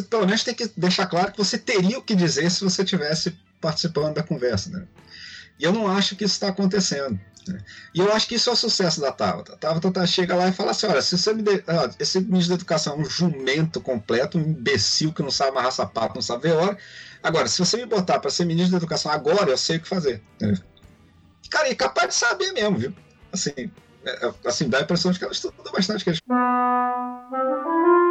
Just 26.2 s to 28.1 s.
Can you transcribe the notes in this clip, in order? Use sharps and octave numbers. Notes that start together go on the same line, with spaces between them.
B3
C4
D4
E4
F4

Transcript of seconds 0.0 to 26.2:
pelo menos tem que deixar claro que você teria o que dizer se você tivesse participando da conversa. Né? E eu não acho que isso está acontecendo. Né? E eu acho que isso é o sucesso da Tabata. A Tabata tá, chega lá e fala assim: olha, se você me de... ah, esse ministro da Educação é um jumento completo, um imbecil que não sabe amarrar sapato, não sabe ver hora. Agora, se você me botar para ser ministro da Educação agora, eu sei o que fazer. Né? Cara, é capaz de saber mesmo, viu? Assim, é, é, assim, dá a impressão de que ela estuda bastante aqueles